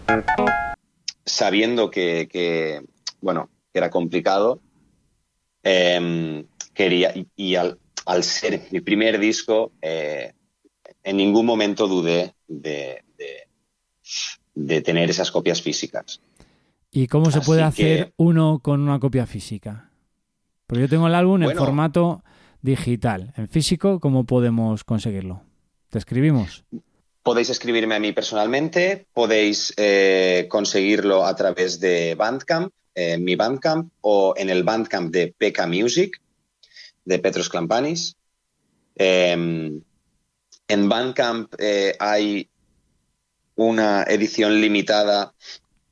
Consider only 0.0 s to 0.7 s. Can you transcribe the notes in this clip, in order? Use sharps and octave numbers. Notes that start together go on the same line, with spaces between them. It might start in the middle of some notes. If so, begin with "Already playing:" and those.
A2 F5 G#5
F#5 A5
G#3 B3
F5 G#5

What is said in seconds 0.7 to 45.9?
sabiendo que, bueno, era complicado, eh, quería, y, al, ser mi primer disco, eh, en ningún momento dudé de, de, tener esas copias físicas. ¿Y cómo se puede hacer uno con una copia física? Porque yo tengo el álbum en formato digital. En físico, ¿cómo podemos conseguirlo? ¿Te escribimos? Podéis escribirme a mí personalmente, podéis eh, conseguirlo a través de Bandcamp, eh, mi Bandcamp, o en el Bandcamp de PK Music, de Petros Clampanis. Em, en Bandcamp eh, hay una edición limitada